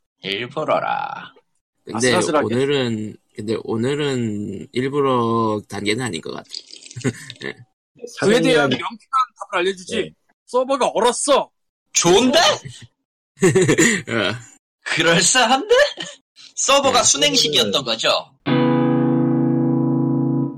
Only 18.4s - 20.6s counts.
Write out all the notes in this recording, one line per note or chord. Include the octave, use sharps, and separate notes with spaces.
C#3 E3 B3